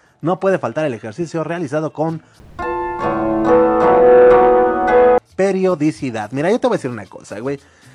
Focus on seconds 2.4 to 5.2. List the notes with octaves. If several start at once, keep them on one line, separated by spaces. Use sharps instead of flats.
F4 A5
A2 D3 C#5 C#6
B3 C#4 A4
B2 F3 F#3 E4
A#3 B3 F#4
A3 G#4 B4